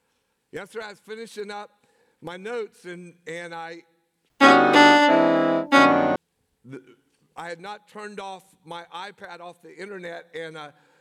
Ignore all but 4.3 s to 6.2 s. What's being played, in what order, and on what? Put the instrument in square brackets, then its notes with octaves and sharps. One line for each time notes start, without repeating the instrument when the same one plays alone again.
[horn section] D3 G3 B3 D#4 F#4 [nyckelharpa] C#4
[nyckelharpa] D4
[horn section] E3 G#3 C4 E4
[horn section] G2 D#3 F#3 B3 D4 [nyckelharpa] C#4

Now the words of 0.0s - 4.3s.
Yesterday I was finishing up my notes and, and I,